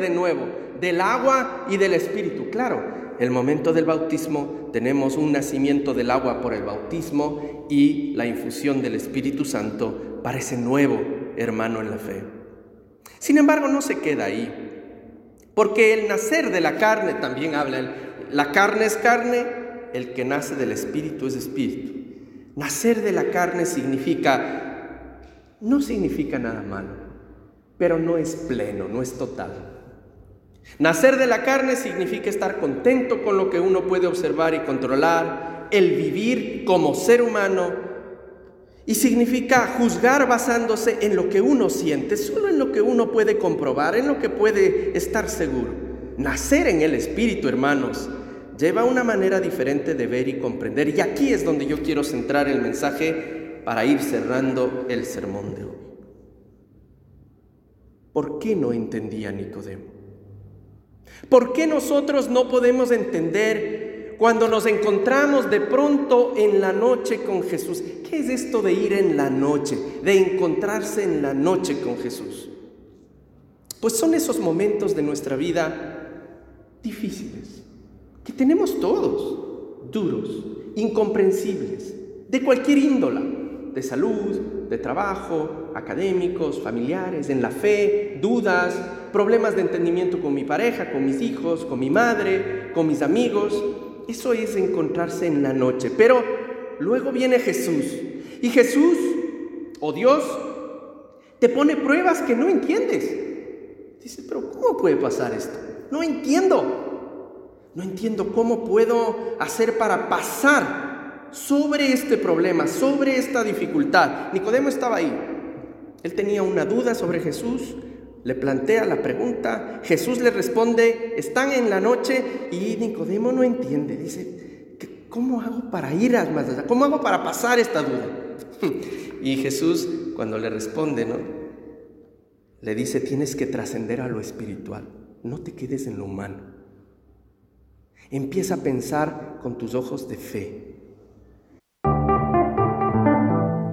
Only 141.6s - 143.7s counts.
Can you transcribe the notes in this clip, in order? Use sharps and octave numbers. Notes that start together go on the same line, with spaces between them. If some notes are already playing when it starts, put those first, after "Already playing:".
D2 G4
G4
D2
F4
A2 G4
G4
A2
D4
E3 G4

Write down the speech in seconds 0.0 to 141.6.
de nuevo del agua y del Espíritu. Claro, el momento del bautismo tenemos un nacimiento del agua por el bautismo y la infusión del Espíritu Santo para ese nuevo hermano en la fe. Sin embargo, no se queda ahí. Porque el nacer de la carne también habla, la carne es carne, el que nace del espíritu es espíritu. Nacer de la carne significa, no significa nada malo, pero no es pleno, no es total. Nacer de la carne significa estar contento con lo que uno puede observar y controlar, el vivir como ser humano y significa juzgar basándose en lo que uno siente, solo en lo que uno puede comprobar, en lo que puede estar seguro. Nacer en el Espíritu, hermanos, lleva una manera diferente de ver y comprender. Y aquí es donde yo quiero centrar el mensaje para ir cerrando el sermón de hoy. ¿Por qué no entendía Nicodemo? ¿Por qué nosotros no podemos entender cuando nos encontramos de pronto en la noche con Jesús. ¿Qué es esto de ir en la noche, de encontrarse en la noche con Jesús? Pues son esos momentos de nuestra vida difíciles, que tenemos todos, duros, incomprensibles, de cualquier índola, de salud, de trabajo, académicos, familiares, en la fe, dudas, problemas de entendimiento con mi pareja, con mis hijos, con mi madre, con mis amigos. Eso es encontrarse en la noche. Pero luego viene Jesús. Y Jesús, o Dios, te pone pruebas que no entiendes. Dice, pero ¿cómo puede pasar esto? No entiendo. No entiendo cómo puedo hacer para pasar sobre este problema, sobre esta dificultad. Nicodemo estaba ahí. Él tenía una duda sobre Jesús, le plantea la pregunta, Jesús le responde, están en la noche y Nicodemo no entiende, dice, ¿cómo hago para ir a allá? ¿Cómo hago para pasar esta duda? Y Jesús cuando le responde, ¿no? Le dice, tienes que trascender a lo espiritual, no te quedes en lo humano. Empieza a pensar con tus ojos de fe.